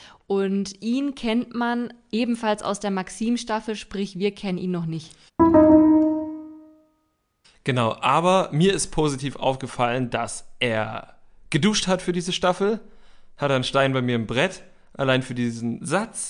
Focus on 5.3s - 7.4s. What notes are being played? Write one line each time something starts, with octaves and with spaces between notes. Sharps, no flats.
E4
D#4
D#4